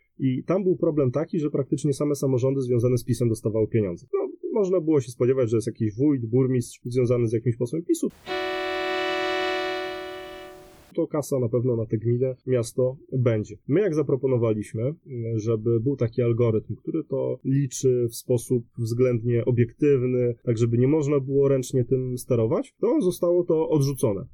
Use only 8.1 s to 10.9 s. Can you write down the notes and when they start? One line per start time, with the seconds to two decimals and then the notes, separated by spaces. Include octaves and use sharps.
8.26 E4 F#4 D5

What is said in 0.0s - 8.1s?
I tam był problem taki, że praktycznie same samorządy związane z PiSem dostawały pieniądze. No, można było się spodziewać, że jest jakiś wójt, burmistrz związany z jakimś posłem PiSu,